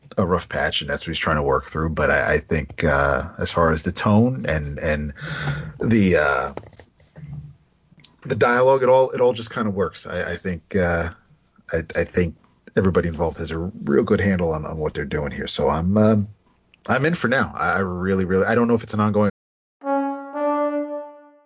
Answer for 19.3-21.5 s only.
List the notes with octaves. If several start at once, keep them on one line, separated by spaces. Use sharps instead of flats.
C#4
D4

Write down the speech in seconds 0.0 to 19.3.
a rough patch, and that's what he's trying to work through. But I, I think uh, as far as the tone and and the uh, the dialogue, it all it all just kind of works. I, I think uh, I, I think everybody involved has a real good handle on, on what they're doing here. So I'm um, I'm in for now. I really, really. I don't know if it's an ongoing.